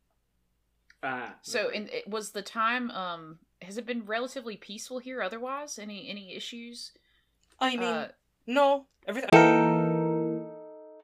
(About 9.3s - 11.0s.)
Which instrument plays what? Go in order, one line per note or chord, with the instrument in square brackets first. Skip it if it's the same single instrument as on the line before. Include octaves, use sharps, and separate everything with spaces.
[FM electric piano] E3 A#3 A#4 [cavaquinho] D#4 A4 G5